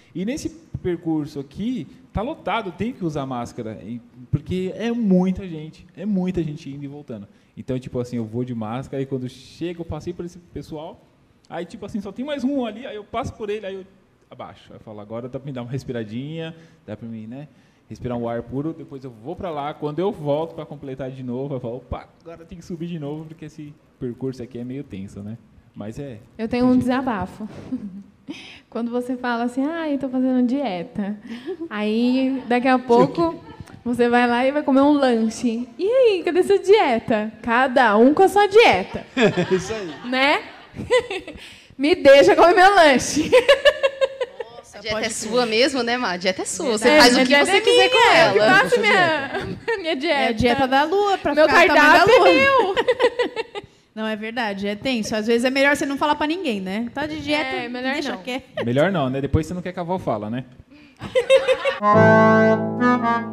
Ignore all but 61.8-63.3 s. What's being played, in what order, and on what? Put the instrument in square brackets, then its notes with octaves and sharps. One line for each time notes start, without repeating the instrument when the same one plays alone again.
[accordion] G#3
[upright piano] A2 E3 G3 [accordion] A3
[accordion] B3
A#3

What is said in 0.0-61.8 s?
E nesse percurso aqui, tá lotado, tem que usar máscara, porque é muita gente, é muita gente indo e voltando. Então, tipo assim, eu vou de máscara, e quando chego, eu passei por esse pessoal, aí, tipo assim, só tem mais um ali, aí eu passo por ele, aí eu abaixo. Aí eu falo, agora dá para me dar uma respiradinha, dá para mim, né? Respirar um ar puro, depois eu vou para lá, quando eu volto para completar de novo, eu falo, opa, agora tem que subir de novo, porque esse percurso aqui é meio tenso, né? Mas é. Eu tenho um desabafo. Quando você fala assim, ah, eu estou fazendo dieta. Aí, daqui a pouco, você vai lá e vai comer um lanche. E aí, cadê sua dieta? Cada um com a sua dieta. Isso aí. Né? Me deixa comer meu lanche. A dieta é sua mesmo, né, Má? A dieta é sua. Você É, faz o que você é quiser minha, com ela. Eu faço minha, minha dieta. É a dieta da lua, para Meu ficar tamanho da cardápio lua. é meu. Não, é verdade, é tenso. Às vezes é melhor você não falar para ninguém, né? Tá de dieta, É, melhor deixa não. quieto. Melhor não, né? Depois você não quer que a avó fala, né?